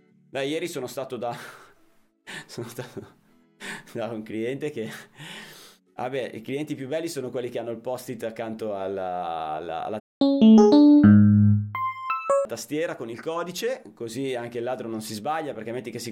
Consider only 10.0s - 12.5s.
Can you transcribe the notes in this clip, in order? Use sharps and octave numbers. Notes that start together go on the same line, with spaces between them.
C#4
A3
G#4
D4
G#2
C6
E6
C#5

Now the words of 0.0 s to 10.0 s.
Beh, ieri sono stato da, sono stato da un cliente che Vabbè, i clienti più belli sono quelli che hanno il post-it accanto alla, alla- alla